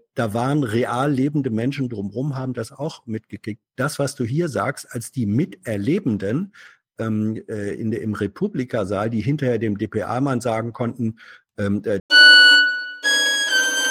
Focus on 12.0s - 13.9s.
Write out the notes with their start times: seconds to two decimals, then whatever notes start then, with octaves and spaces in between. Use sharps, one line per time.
12.12 F#6
13.05 G#6
13.52 G6